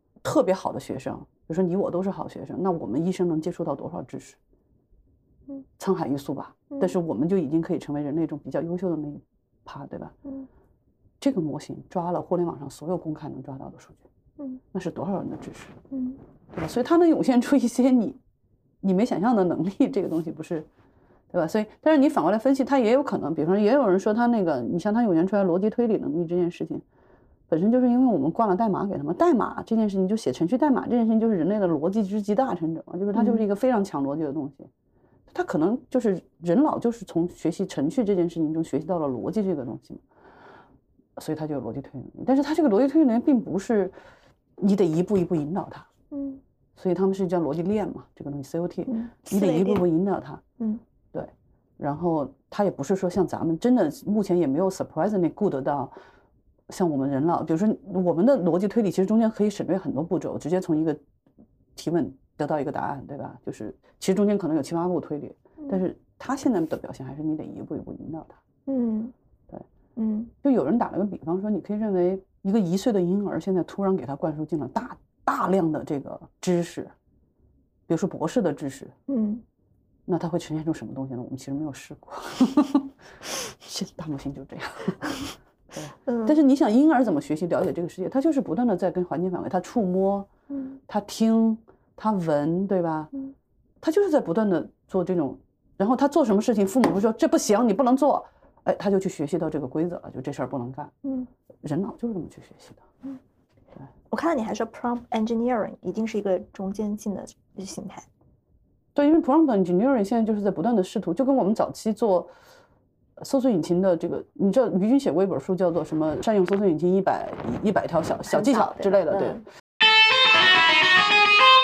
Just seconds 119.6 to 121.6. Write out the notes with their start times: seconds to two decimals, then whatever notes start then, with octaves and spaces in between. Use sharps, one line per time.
119.82 A4
120.11 C5
120.26 A4
120.34 E4
120.40 F#4
120.55 E4
120.69 D#4
120.83 F#4
120.97 G#4
121.12 G#4
121.26 G#4
121.41 C5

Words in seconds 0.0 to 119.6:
特别好的学生，比如说你我都是好学生，那我们一生能接触到多少知识？嗯，沧海一粟吧。但是我们就已经可以成为人类中比较优秀的那一趴，对吧？嗯。这个模型抓了互联网上所有公开能抓到的数据，嗯，那是多少人的知识，嗯，对吧？所以它能涌现出一些你你没想象的能力，这个东西不是，对吧？所以，但是你反过来分析，它也有可能，比方说，也有人说它那个，你像它涌现出来逻辑推理能力这件事情，本身就是因为我们灌了代码给他们，代码这件事情就写程序代码这件事情就是人类的逻辑之集大成者嘛，就是它就是一个非常强逻辑的东西，它可能就是人老就是从学习程序这件事情中学习到了逻辑这个东西嘛，所以他就有逻辑推理能力，但是他这个逻辑推理能力并不是你得一步一步引导他，嗯，所以他们是叫逻辑链嘛，这个东西 COT，你得一步步引导他，嗯，对，然后他也不是说像咱们真的目前也没有 surprisingly good 到。像我们人老，比如说我们的逻辑推理，其实中间可以省略很多步骤，直接从一个提问得到一个答案，对吧？就是其实中间可能有七八步推理，但是他现在的表现还是你得一步一步引导他。嗯，对，嗯，就有人打了个比方说，你可以认为一个一岁的婴儿现在突然给他灌输进了大大量的这个知识，比如说博士的知识，嗯，那他会呈现出什么东西呢？我们其实没有试过，现大模型就这样。对，但是你想婴儿怎么学习了解这个世界？他就是不断的在跟环境反馈，他触摸，嗯，他听，他闻，对吧？嗯，他就是在不断的做这种，然后他做什么事情，父母会说这不行，你不能做，哎，他就去学习到这个规则了，就这事儿不能干。嗯，人脑就是这么去学习的。嗯，对。我看到你还说 prompt engineering 一定是一个中间性的 形态。对，因为 prompt engineering 现在就是在不断的试图，就跟我们早期做。搜索引擎的这个，你知道于军写过一本书，叫做什么？善用搜索引擎一百一百条小小技巧之类的，对，